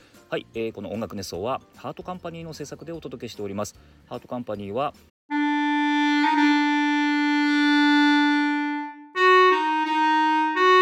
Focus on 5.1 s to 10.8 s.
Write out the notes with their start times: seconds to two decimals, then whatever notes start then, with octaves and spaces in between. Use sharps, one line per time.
5.31 D4
6.24 D#4
6.36 D4
9.16 F#4
9.51 D#4
9.86 D#4
10.56 F#4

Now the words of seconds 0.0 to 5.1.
はい、えー、この音楽熱想はハートカンパニーの制作でお届けしております。ハートカンパニーは